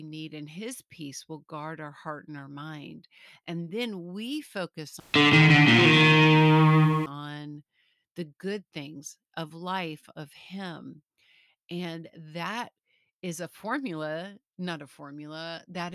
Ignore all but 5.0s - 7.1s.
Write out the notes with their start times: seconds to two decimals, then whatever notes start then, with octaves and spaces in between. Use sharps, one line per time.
5.16 D3
5.33 D#3
5.50 D3
5.68 A#2
5.78 F3
5.85 D#3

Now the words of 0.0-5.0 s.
need, and His peace will guard our heart and our mind. And then we focus